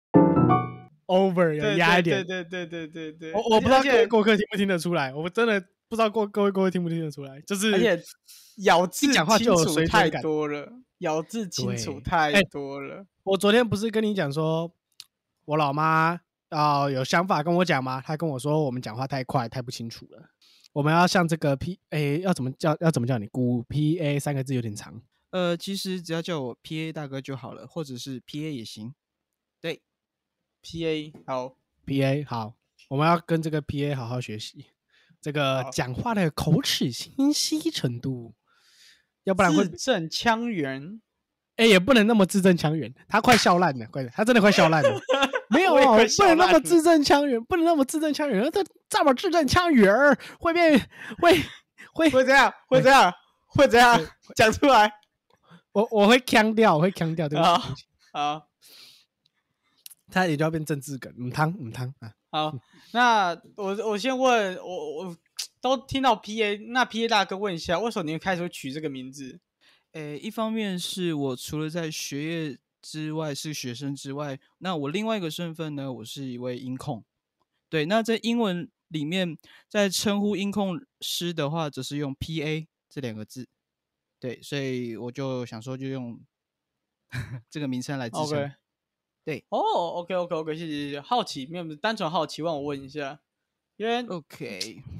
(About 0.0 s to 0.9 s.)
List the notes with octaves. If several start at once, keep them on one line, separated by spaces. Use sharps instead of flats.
F#2 E3 D4 G4 C5 A5
B2 D#3 F3 E6
F#5 C#6 D6